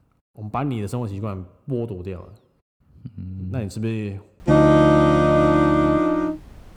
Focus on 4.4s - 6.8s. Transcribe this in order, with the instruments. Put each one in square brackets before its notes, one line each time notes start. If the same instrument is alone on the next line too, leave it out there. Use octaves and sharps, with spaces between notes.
[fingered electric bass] D2 [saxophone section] F3 D4 D#4